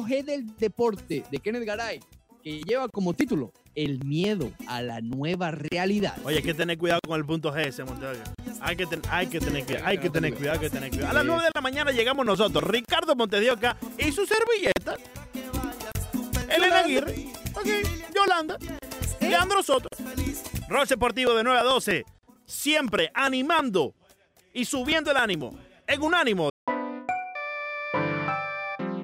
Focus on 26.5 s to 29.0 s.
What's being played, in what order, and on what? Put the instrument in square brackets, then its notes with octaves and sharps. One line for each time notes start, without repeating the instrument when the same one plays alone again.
[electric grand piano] B3 D4 [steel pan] C5 E5 B5
[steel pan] F#5 [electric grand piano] D7
[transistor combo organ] D5
[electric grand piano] G2 D3 E3 [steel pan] C5 B5
[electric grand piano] G5 [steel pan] E6
[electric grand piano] F3 G3 C4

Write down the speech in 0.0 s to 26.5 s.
G del deporte de Kenneth Garay, que lleva como título El miedo a la nueva realidad. Oye, hay que tener cuidado con el punto G ese. Hay que, ten- hay que tener cuidado, hay que tener cuidado, hay que tener cuidado. A las 9 de la mañana llegamos nosotros, Ricardo Montedioca y su servilleta, Elena Aguirre, ok, Yolanda, Leandro Soto, Roche Deportivo de 9 a 12, siempre animando y subiendo el ánimo, en un ánimo